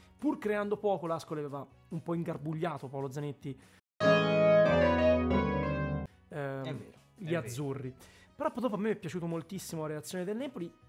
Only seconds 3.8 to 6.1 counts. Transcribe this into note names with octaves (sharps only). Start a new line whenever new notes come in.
A2 E3 G#3 C#4 C#5 D#5
E2 C#3 F#3 B3 C5 D5
B4 C#5
C#5 D#5
D#2 D3 G3 C4 B4 C#5
C5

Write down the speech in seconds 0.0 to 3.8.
pur creando poco l'Ascoli aveva un po' ingarbugliato Paolo Zanetti